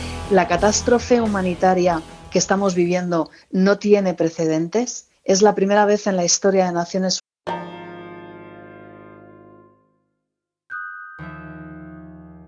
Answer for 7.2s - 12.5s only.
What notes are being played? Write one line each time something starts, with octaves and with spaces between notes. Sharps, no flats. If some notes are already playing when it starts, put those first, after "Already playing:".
G#1 F3 D#4 F4 D5 E5 A#5
D#6 F#6 G6
D#2 F3 E5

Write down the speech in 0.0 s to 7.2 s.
La catástrofe humanitaria que estamos viviendo no tiene precedentes es la primera vez en la historia de Naciones